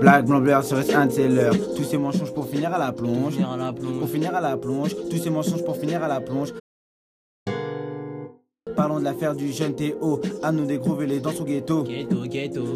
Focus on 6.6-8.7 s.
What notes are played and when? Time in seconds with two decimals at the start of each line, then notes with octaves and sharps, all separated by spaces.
7.47 B2 D3 A#3 G#4 F5 F#5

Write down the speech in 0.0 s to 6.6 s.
Black, blanc, bleu, serait un de ces leurs. Tous ces mensonges pour finir à la plonge. Finir à la plonge. Pour finir à la plonge. Tous ces mensonges pour finir à la plonge.